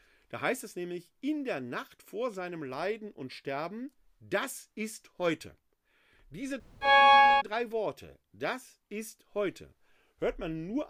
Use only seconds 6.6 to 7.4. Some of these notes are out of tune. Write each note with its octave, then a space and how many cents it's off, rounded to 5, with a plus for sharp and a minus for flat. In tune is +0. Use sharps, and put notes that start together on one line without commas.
C#5 +0 G#5 +0